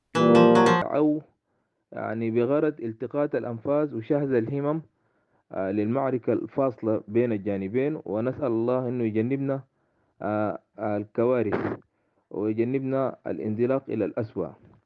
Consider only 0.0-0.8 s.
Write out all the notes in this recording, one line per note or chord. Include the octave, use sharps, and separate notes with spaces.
A#2 E3 G3 A#3
F3
F#3
F3